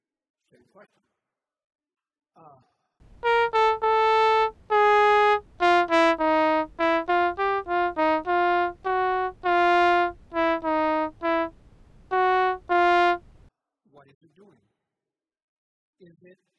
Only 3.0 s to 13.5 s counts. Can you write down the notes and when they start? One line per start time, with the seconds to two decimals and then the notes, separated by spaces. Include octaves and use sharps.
3.24 A#4
3.53 A4
3.83 A4
4.72 G#4
5.61 F4
5.91 E4
6.20 D#4
6.79 E4
7.09 F4
7.39 G4
7.68 F4
7.97 D#4
8.27 F4
8.86 F#4
9.45 F4
10.34 E4
10.64 D#4
11.23 E4
12.12 F#4
12.71 F4